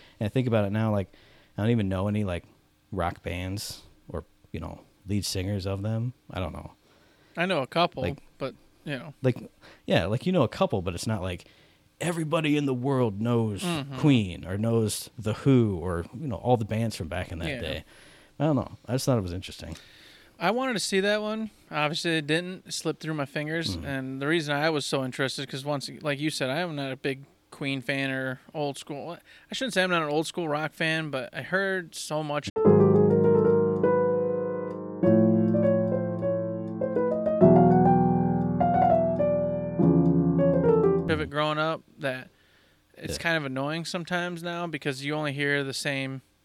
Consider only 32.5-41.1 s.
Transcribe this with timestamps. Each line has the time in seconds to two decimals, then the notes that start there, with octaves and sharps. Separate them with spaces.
32.56 A4
32.65 G#2 D#3 F#3 G#4
32.80 G4
32.94 G#4
33.10 A#4
33.24 A#4
33.35 A4
33.45 A#4
33.83 B4
35.03 A2 F3 C#5
35.54 D5
35.63 C#5
35.92 C5
36.22 C#5
36.81 C5
36.96 B4
37.11 D#5
37.26 D#5
37.41 E2 B2 F#3 E5
37.56 F5
37.70 F#5
37.85 G5
38.60 F5
38.74 F#5
38.82 F5
38.90 E5
39.19 D5
39.79 E2 C#3 F3
40.39 C#5
40.54 C5
40.64 A#4
40.68 A4
40.83 G4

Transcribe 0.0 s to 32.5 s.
And I think about it now, like I don't even know any like rock bands or you know lead singers of them. I don't know. I know a couple, Like- but you know, like yeah like you know a couple but it's not like everybody in the world knows Mm-hmm. queen or knows the who or you know all the bands from back in that Yeah. day i don't know i just thought it was interesting I wanted to see that one. Obviously, it didn't It slipped through my fingers, Mm-hmm. and the reason I was so interested because once, like you said, I am not a big Queen fan or old school. I shouldn't say I'm not an old school rock fan, but I heard so much